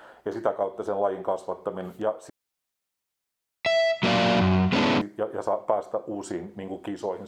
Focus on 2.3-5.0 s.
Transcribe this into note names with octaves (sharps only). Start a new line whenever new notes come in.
E5
F#3 A#3 C4 D5 F5
F#2
G#3 B3 C#4 D4 E4